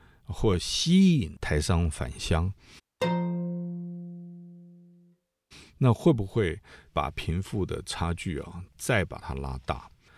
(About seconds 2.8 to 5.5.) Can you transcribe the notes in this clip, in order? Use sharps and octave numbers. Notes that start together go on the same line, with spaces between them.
F3 C5 A#5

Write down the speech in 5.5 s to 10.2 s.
那会不会把贫富的差距啊再把它拉大？